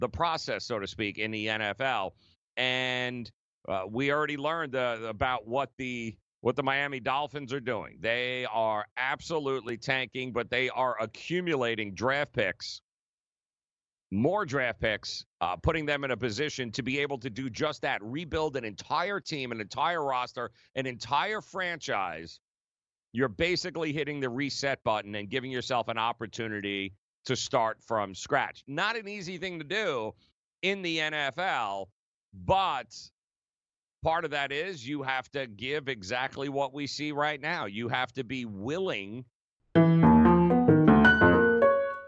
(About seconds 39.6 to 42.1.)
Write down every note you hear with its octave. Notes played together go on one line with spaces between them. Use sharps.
E3
D#2
F3
B3
D#3
D2
F#6
F2
A#3
C#5